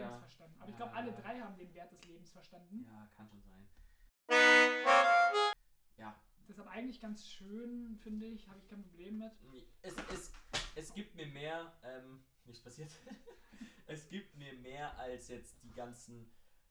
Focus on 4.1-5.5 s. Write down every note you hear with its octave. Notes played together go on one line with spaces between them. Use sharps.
B3 D#4 B4
A#3 C4 C#5
F5
G#4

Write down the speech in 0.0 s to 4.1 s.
Lebens verstanden. Aber ich Ja. glaube, alle drei haben den Wert des Lebens verstanden. ja, kann schon sein.